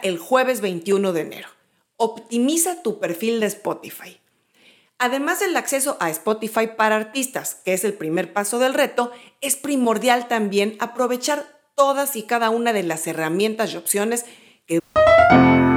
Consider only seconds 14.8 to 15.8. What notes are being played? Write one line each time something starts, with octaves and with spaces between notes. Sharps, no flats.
D#5
E5
F5
F2 C3 F3 A3 F#5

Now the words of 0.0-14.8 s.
el jueves 21 de enero. Optimiza tu perfil de Spotify. Además del acceso a Spotify para artistas, que es el primer paso del reto, es primordial también aprovechar todas y cada una de las herramientas y opciones que